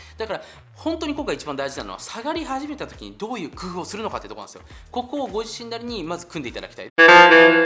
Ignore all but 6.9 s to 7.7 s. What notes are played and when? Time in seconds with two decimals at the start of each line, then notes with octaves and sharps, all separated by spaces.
6.98 E3
7.08 F3
7.30 E3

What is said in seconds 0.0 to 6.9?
だから本当に今回一番大事なのは下がり始めた時にどういう工夫をするのかってところなんですよ。ここをご自身なりにまず組んでいただきたい。